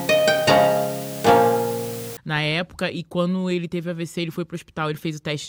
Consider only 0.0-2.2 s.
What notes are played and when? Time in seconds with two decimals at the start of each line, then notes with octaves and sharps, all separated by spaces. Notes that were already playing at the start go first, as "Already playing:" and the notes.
Already playing: C#3 F3 C#4
0.09 D#5
0.27 G5
0.47 C#3 F3 G#3 C#4 A#5
1.24 A#2 F3 A#3 C#4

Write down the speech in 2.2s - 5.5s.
Na época, e quando ele teve AVC, ele foi pro hospital, ele fez o teste